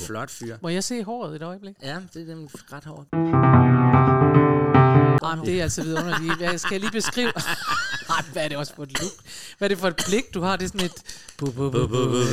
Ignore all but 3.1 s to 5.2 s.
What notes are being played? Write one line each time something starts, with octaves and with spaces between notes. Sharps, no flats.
E3
C3
C3
B2
C3
C3
D3
D3
C3
D3